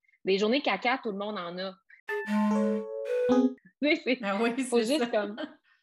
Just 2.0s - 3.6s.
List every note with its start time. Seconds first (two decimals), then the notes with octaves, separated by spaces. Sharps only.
2.09 G#4 A5
2.26 G#3
2.51 A4 C#5
3.07 B4
3.29 B3 C4 G#4